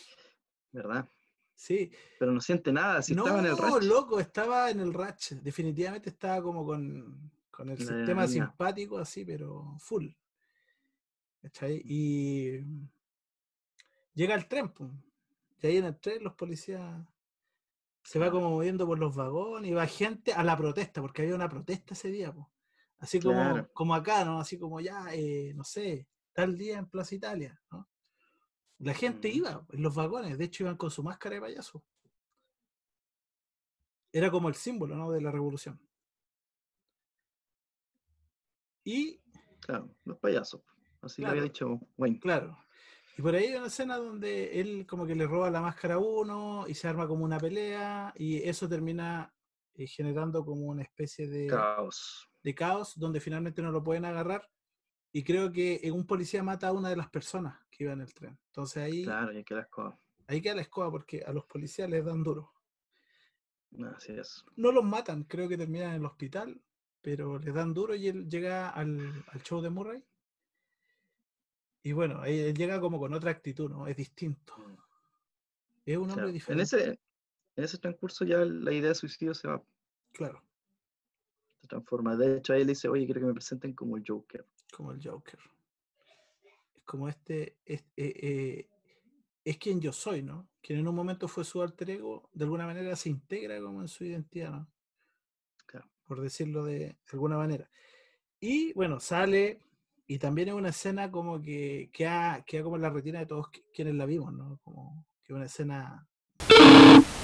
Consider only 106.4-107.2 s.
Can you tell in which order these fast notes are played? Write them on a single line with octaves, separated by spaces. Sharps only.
A4 A#4 D#4 C#4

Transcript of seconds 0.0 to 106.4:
¿verdad? Sí. Pero no siente nada, si estaba en el ratch. loco, estaba en el ratch. Definitivamente estaba como con, el sistema simpático así, pero full. ¿Cachai? Mm. Y llega el tren, y ahí en el tren los policías se va como moviendo por los vagones y va gente a la protesta, porque había una protesta ese día. Así como, como acá, ¿no? Así como ya, eh, no sé, tal día en Plaza Italia, ¿no? La gente mm. iba en los vagones, de hecho iban con su máscara de payaso. Era como el símbolo ¿no? de la revolución. Y. Claro, los payasos. Así lo había dicho Wayne. Claro. Y por ahí hay una escena donde él como que le roba la máscara a uno y se arma como una pelea y eso termina eh, generando como una especie de caos. De caos donde finalmente no lo pueden agarrar y creo que un policía mata a una de las personas que iba en el tren. Entonces ahí. Claro, y queda la escoba. Ahí queda la escoba porque a los policías les dan duro. Así es. No los matan, creo que terminan en el hospital, pero les dan duro y él llega al, show de Murray. Y bueno, él llega como con otra actitud, ¿no? Es distinto. Mm. Es un hombre diferente. En ese, en ese transcurso ya la idea de suicidio se va. Claro. Se transforma. De hecho, ahí le dice, oye, quiero que me presenten como el Joker como el Joker. Es como este, es, eh, eh, es quien yo soy, ¿no? Quien en un momento fue su alter ego, de alguna manera se integra como en su identidad, ¿no? Por decirlo de, alguna manera. Y bueno, sale y también es una escena como que queda, queda como en la retina de todos quienes la vimos, ¿no? Como que una escena,